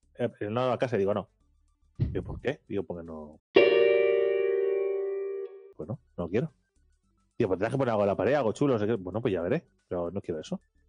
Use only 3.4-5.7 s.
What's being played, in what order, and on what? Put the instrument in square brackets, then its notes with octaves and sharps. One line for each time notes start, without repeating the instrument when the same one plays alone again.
[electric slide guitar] F#4 G4 A#4 C#5 D5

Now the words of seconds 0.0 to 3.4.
en la nueva casa. Y digo, no. Digo, ¿por qué? Digo, porque no.